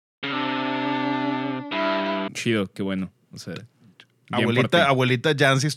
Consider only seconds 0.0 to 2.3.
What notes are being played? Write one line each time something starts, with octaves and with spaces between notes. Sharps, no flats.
C#3
C3 D4
G2 E4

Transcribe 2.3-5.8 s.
chido, qué bueno. O sea. Abuelita, abuelita Jancis